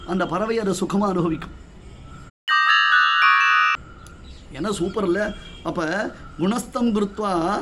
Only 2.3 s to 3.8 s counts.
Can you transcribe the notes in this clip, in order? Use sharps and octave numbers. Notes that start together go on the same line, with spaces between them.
D6 D#6 G6 A#6 F#7
D#6 E6 G#6 A6 F7
F#6 G6 A6
C#6 D#6 F#6 D7
E7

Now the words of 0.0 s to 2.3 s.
அந்த பறவை அதை சுகமாக அனுபவிக்கும்.